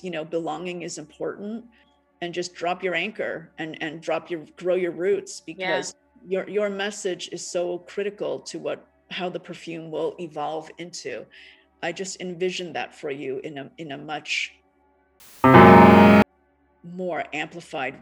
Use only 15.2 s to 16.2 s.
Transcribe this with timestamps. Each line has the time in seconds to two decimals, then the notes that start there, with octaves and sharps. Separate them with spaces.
15.44 C3
15.54 F#2 A#2 G#3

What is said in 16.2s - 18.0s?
more amplified